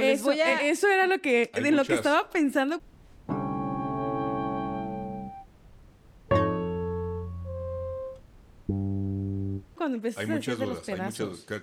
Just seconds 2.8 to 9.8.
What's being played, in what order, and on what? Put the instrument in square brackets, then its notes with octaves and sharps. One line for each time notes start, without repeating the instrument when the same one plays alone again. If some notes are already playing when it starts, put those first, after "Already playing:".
[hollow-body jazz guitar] C2 D3 G3 [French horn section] A2 [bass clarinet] C#4 [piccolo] G5
[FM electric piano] F2 [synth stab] G#2 F3 D#4 [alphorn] A4 [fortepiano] C#5
[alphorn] C5
[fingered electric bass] G2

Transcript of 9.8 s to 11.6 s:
cuando empezaste Hay a muchas los dudas, hay muchas dudas. Creo